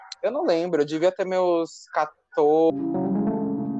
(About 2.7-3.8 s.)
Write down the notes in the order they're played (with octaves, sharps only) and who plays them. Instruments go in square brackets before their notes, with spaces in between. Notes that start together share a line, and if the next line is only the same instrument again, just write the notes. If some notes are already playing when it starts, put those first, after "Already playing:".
Already playing: [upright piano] C#3 G3
E3
[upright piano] C#3 [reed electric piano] F#3
[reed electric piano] G3
[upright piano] E3 [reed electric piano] G#3
[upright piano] G#3 [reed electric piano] A3
[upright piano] C#3
C#3